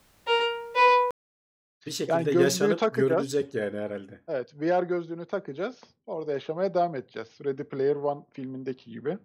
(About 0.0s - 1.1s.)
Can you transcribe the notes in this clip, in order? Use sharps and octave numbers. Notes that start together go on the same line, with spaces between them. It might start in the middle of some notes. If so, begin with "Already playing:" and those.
A#4
B4